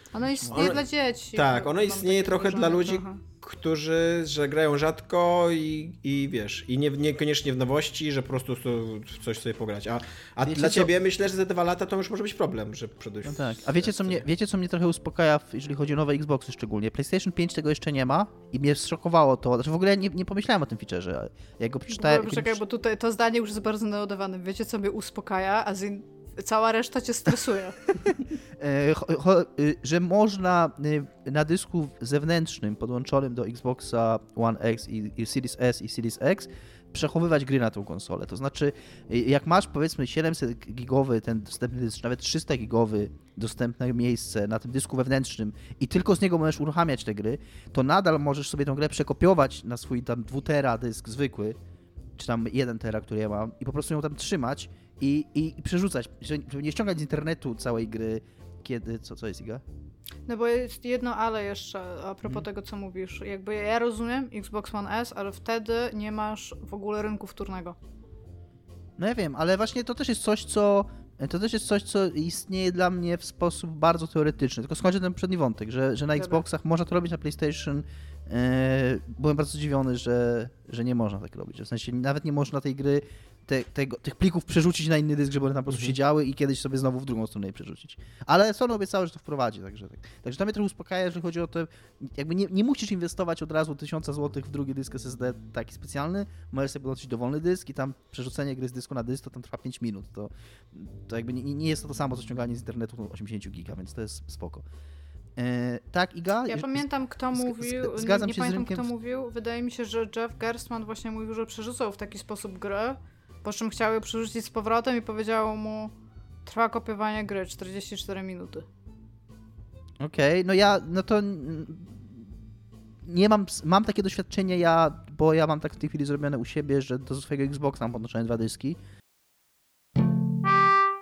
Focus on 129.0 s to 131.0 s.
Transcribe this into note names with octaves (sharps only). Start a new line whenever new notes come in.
C#3 F3 A3
G4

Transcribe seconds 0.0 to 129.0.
Ono istnieje Ono- dla dzieci. tak, ono istnieje trochę dla ludzi, trochę. którzy że grają rzadko i, i wiesz, i nie, niekoniecznie w nowości, że po prostu coś sobie pograć. A, a Wiecie dla co? ciebie myślę, że za dwa lata to już może być problem, że przejść. No tak. A wiecie co, mnie, wiecie, co mnie trochę uspokaja, jeżeli chodzi o nowe Xboxy szczególnie? PlayStation 5 tego jeszcze nie ma i mnie zszokowało to. Znaczy w ogóle nie, nie pomyślałem o tym featureze. Jak go przeczytałem... Bo, czekaj, bo tutaj to zdanie już jest bardzo naładowane. Wiecie, co mnie uspokaja, a zin... cała reszta cię stresuje. E, y, że można y, na dysku zewnętrznym podłączonym do Xboxa One X i, i Series S i Series X przechowywać gry na tą konsolę. To znaczy, jak masz powiedzmy 700 gigowy ten dostępny dysk, nawet 300 gigowy dostępne miejsce na tym dysku wewnętrznym i tylko z niego możesz uruchamiać te gry, to nadal możesz sobie tą grę przekopiować na swój tam 2 tera dysk zwykły, czy tam 1 tera, który ja mam i po prostu ją tam trzymać i, i, i przerzucać, żeby nie ściągać z internetu całej gry, kiedy, co, co jest Iga? No bo jest jedno ale jeszcze a propos Mhm. tego, co mówisz. Jakby ja rozumiem Xbox One S, ale wtedy nie masz w ogóle rynku wtórnego. No ja wiem, ale właśnie to też jest coś, co to też jest coś, co istnieje dla mnie w sposób bardzo teoretyczny. Tylko skończę ten przedni wątek, że, że na Dobra. Xboxach można to robić na PlayStation. E, byłem bardzo zdziwiony, że, że nie można tak robić. W sensie nawet nie można tej gry, te, tego, tych plików przerzucić na inny dysk, żeby one tam po prostu Mhm. siedziały i kiedyś sobie znowu w drugą stronę je przerzucić. Ale Sony obiecało, że to wprowadzi, także tak. Także to mnie trochę uspokaja, jeżeli chodzi o to, jakby nie, nie musisz inwestować od razu 1000 zł w drugi dysk SSD taki specjalny, możesz sobie podłączyć dowolny dysk i tam przerzucenie gry z dysku na dysk to tam trwa 5 minut. To, to jakby nie, nie jest to to samo, co ściąganie z internetu 80 giga, więc to jest spoko. E, tak, Iga? Ja pamiętam, kto mówił. zg- zgadzam nie się z pamiętam, rynkiem kto mówił. Wydaje mi się, że Jeff Gerstmann właśnie mówił, że przerzucał w taki sposób grę, po czym chciał ją przerzucić z powrotem i powiedziało mu trwa kopiowanie gry 44 minuty. Okej, no ja, no to nie mam, mam takie doświadczenie ja, bo ja mam tak w tej chwili zrobione u siebie, że do swojego Xboxa mam podłączone dwa dyski,